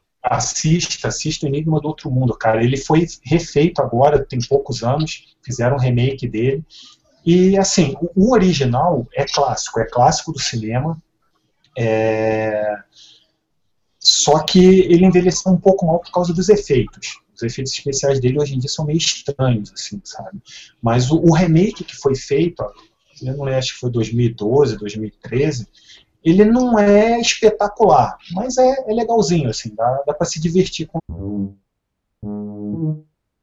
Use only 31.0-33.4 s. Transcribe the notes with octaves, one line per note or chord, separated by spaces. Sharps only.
E2
G2
G#2
G2
G#2
E3
D#3